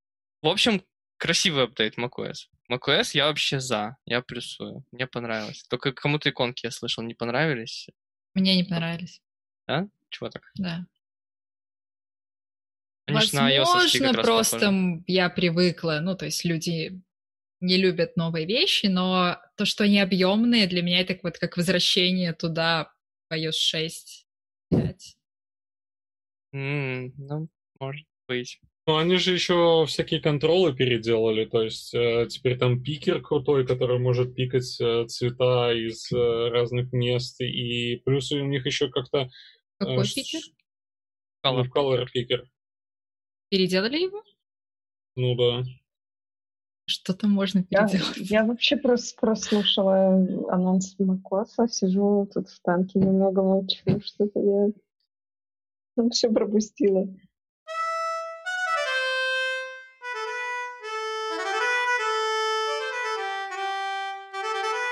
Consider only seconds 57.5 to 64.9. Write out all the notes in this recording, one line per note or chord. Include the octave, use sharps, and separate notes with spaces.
E5
F#5
F#5
E5
D5
C5
B4
A4
B4
A4
E4
F#4
G4
A4
B4
B4
A4
D5
C5
B4
A4
G4
F#4
G4
G4
A4
G4
A4
B4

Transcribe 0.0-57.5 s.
в общем, красивый апдейт macOS. macOS я вообще за, я плюсую. Мне понравилось. Только кому-то иконки, я слышал, не понравились. Мне не понравились. Да? Чего так? Да. Конечно, Возможно, просто похожи. я привыкла, ну, то есть люди не любят новые вещи, но то, что они объемные, для меня это вот как возвращение туда в iOS 6, 5. Mm, ну, может быть. Ну, они же еще всякие контролы переделали, то есть э, теперь там пикер крутой, который может пикать э, цвета из э, разных мест, и плюс у них еще как-то... Какой э, пикер? Color. Color пикер. Переделали его? Ну да. Что-то можно переделать. Я, я вообще просто прослушала анонс Макоса, сижу тут в танке, немного молчу, что-то я все пропустила.